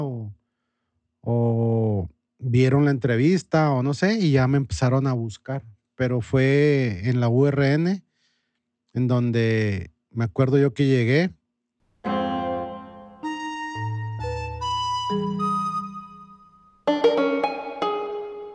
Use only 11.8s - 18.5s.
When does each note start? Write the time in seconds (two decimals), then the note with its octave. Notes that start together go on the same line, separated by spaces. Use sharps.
12.05 F2 G#2 C4
13.23 D#4 A#5
13.75 A2
14.19 D#2 B4 A5
14.61 B5
15.10 E3 G3 G#4
15.39 D#6
16.87 D4
17.04 A#4
17.17 C#4
17.44 G#5
17.82 G#4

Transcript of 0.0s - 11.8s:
o, o vieron la entrevista o no sé, y ya me empezaron a buscar. Pero fue en la URN, en donde me acuerdo yo que llegué,